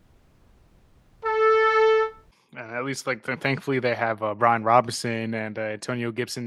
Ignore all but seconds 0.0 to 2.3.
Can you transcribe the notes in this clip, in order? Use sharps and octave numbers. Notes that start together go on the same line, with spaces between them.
A4